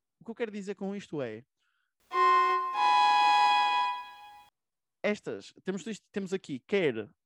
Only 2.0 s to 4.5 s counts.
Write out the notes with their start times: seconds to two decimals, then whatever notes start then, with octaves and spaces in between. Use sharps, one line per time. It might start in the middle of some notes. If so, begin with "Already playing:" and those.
2.13 F#4 C6
2.76 G#5 B5